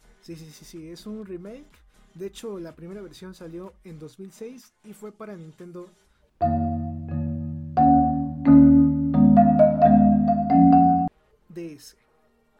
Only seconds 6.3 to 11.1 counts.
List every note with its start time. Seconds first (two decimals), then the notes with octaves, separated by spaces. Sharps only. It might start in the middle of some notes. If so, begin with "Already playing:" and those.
6.41 F2 D#3 A#3 F5
7.09 F2 D#3 A#3
7.77 D#2 D#3 A#3 C#4 F#5
8.45 D#2 D#3 A#3 C#4
9.14 D#2 D#3 G#3 B3
9.37 F5
9.59 D#5
9.82 D#2 D#3 G#3 B3 F5
10.28 F5
10.50 F2 F3 A#3 C#4 F#5
10.73 F#5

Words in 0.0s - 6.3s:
Sí, sí, sí, sí, es un remake. De hecho, la primera versión salió en 2006 y fue para Nintendo